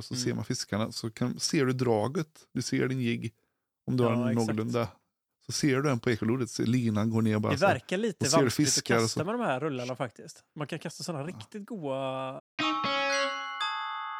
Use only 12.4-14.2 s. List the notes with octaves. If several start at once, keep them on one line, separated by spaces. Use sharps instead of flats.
D#4 G#5 C#6 E6
C#4
F#6 C7 F#7
A5 D#6 G#6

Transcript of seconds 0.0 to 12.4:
Så Mm. ser man fiskarna. Så kan, ser du draget. Du ser din jigg. Om du Ja, har en någorlunda. Så ser du den på ekolodet. Linan går ner bara. Det verkar lite och vanskligt att och kasta med de här rullarna faktiskt. Man kan kasta sådana riktigt goda